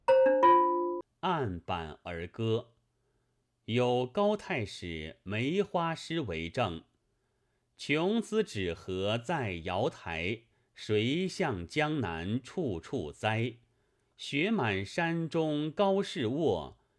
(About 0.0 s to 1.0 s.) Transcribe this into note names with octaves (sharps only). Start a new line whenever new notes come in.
C5 A#5
D4
F4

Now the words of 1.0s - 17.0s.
案板而歌。有高太史梅花诗为证：“琼姿纸盒在瑶台，谁向江南处处栽？雪满山中高士卧。”